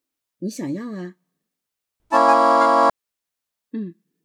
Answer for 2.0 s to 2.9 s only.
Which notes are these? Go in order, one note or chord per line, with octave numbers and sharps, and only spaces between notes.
A#3 C#4 E4 A5
G#5
F5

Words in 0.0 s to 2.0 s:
：“你想要啊，